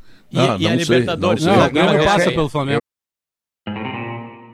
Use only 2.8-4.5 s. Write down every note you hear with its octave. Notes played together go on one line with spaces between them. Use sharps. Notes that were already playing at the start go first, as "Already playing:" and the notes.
G#2
A2
C3
A#2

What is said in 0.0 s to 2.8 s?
E, ah, e a Libertadores? Não, não, o Grêmio passa sei, pelo Flamengo.